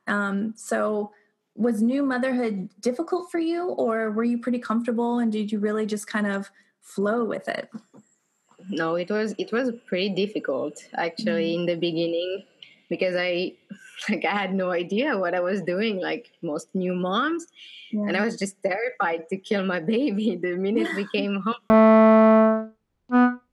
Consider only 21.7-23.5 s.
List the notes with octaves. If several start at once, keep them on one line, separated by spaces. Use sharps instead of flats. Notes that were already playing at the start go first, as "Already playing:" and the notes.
Already playing: A3
B3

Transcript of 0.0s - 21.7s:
Um, so, was new motherhood difficult for you, or were you pretty comfortable and did you really just kind of flow with it? no, it was it was pretty difficult actually mm-hmm. in the beginning because I like I had no idea what I was doing, like most new moms, yeah. and I was just terrified to kill my baby the minute we came home.